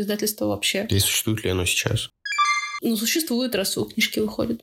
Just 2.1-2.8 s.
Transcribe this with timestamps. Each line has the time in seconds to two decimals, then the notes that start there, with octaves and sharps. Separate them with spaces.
2.25 G#6
2.32 D7
2.38 D6
2.45 C7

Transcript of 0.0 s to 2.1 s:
издательство вообще. И существует ли оно сейчас?